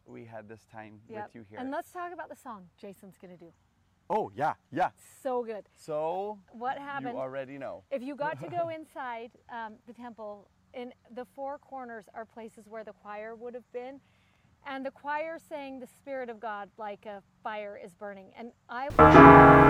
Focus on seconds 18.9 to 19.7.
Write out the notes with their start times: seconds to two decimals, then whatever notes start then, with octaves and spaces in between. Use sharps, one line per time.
18.99 D#2
19.14 C#3 E3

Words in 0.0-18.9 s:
we had this time Yep. with you here. And let's talk about the song Jason's going to do. oh, yeah, yeah. So good. So What happened? You already know. If you got to go inside um, the temple, in the four corners are places where the choir would have been. And the choir sang the Spirit of God like a fire is burning. And I